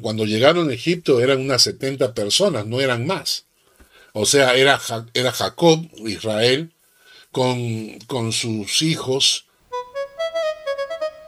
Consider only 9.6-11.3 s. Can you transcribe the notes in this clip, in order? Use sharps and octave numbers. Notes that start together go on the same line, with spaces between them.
B4
C#5
E5
E5
D#5
C#5
C#5
E5
D#5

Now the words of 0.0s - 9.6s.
Cuando llegaron a Egipto eran unas 70 personas, no eran más. O sea, era, era Jacob, Israel, con, con sus hijos,